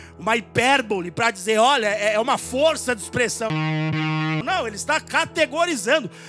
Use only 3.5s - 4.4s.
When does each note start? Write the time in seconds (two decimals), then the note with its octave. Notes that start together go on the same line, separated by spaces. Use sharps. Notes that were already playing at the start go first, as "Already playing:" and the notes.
Already playing: D#3
3.93 D#3